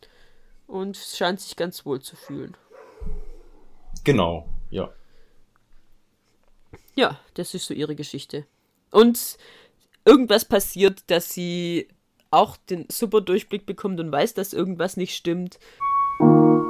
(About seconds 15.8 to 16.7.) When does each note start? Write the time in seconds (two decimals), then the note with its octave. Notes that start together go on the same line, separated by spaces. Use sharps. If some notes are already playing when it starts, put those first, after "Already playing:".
Already playing: C#6
16.20 D#3 A#3 F4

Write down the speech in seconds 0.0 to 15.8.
und scheint sich ganz wohl zu fühlen. Genau, ja. Ja, das ist so ihre Geschichte. Und irgendwas passiert, dass sie auch den super Durchblick bekommt und weiß, dass irgendwas nicht stimmt.